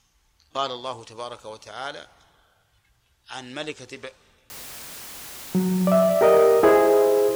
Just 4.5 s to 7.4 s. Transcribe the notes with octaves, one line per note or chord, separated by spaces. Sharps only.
F#3
D5 E5
G4 A#4 D#5
E4 G#4 C5